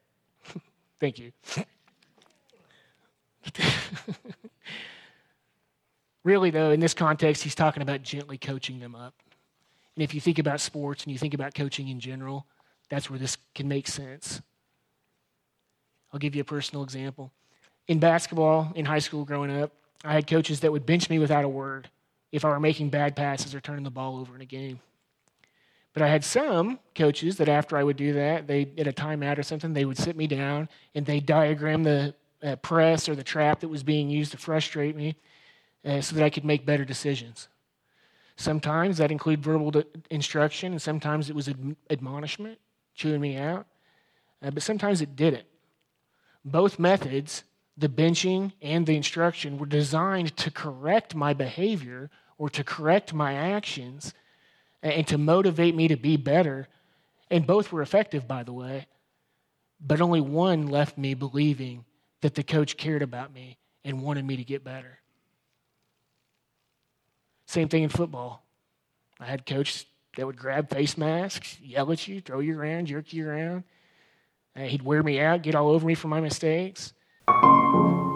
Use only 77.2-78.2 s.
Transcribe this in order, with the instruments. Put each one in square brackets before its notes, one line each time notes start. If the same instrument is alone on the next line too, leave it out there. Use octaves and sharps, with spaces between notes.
[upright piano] C#6
F#1 C6
F2 C#3